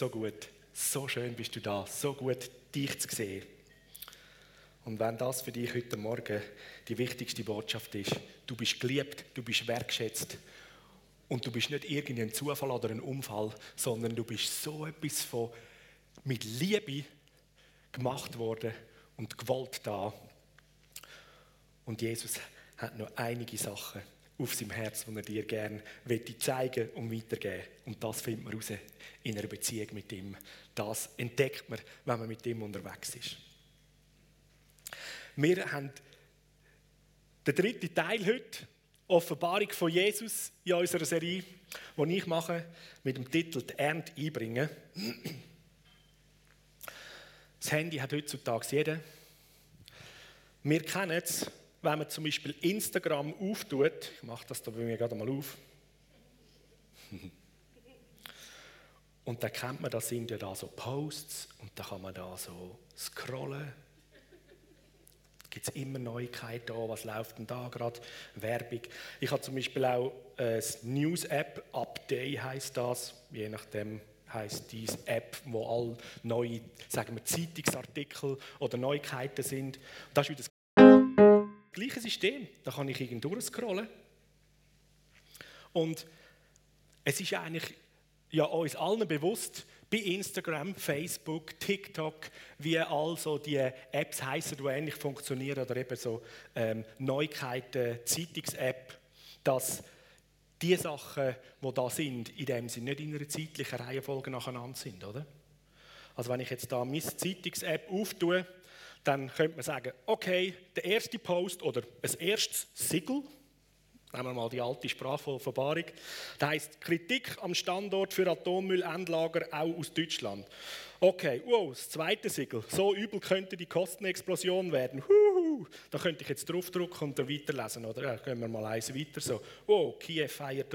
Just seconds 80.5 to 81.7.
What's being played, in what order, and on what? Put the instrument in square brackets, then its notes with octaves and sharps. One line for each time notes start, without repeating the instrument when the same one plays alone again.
[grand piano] G#3 C4
G#3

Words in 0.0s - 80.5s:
so gut. So schön bist du da. So gut, dich zu sehen. Und wenn das für dich heute Morgen die wichtigste Botschaft ist, du bist geliebt, du bist wertschätzt und du bist nicht irgendein Zufall oder ein Unfall, sondern du bist so etwas von mit Liebe gemacht worden und gewollt da. Und Jesus hat noch einige Sachen auf seinem Herz, die er dir gerne zeigen und weitergeben Und das findet man raus in einer Beziehung mit ihm. Das entdeckt man, wenn man mit ihm unterwegs ist. Wir haben den dritten Teil heute, Offenbarung von Jesus in unserer Serie, die ich mache, mit dem Titel Die Ernte einbringen. Das Handy hat heutzutage jeder. Wir kennen es, wenn man zum Beispiel Instagram auftut. Ich mache das da bei mir gerade mal auf. Und dann kennt man, da sind ja da so Posts und da kann man da so scrollen. Gibt es immer Neuigkeiten da, was läuft denn da gerade? Werbung. Ich habe zum Beispiel auch eine News-App, Update heißt das, je nachdem, heißt diese App, wo all neue, sagen wir, Zeitungsartikel oder Neuigkeiten sind. Das ist wieder das